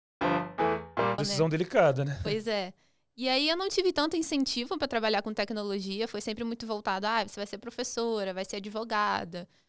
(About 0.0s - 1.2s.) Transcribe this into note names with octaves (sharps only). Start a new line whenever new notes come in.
G1 G2 F3
E2 E3 A3
A#2 G3 A#3